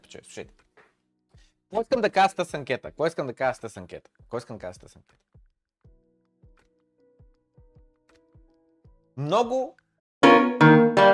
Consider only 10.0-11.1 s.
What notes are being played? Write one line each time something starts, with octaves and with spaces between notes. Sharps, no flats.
B3 C#4 F4 A#4
D#3 A#3
G3 A#3